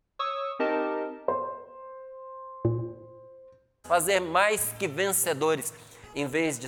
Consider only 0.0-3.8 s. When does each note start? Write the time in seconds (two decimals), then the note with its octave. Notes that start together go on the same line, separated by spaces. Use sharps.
0.19 C#5 C#6 D#6 E6
0.59 C4 D#4 G4 A#4 D#5 A5
1.28 C5
2.65 A#2